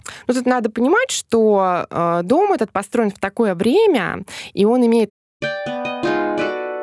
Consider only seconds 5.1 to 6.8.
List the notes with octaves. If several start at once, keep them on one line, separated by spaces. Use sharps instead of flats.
D5 G5
B3
D#5
G#3 D#4 F4
F#4 A4 B4 D5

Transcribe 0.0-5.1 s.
но тут надо понимать, что э, дом этот построен в такое время, и он имеет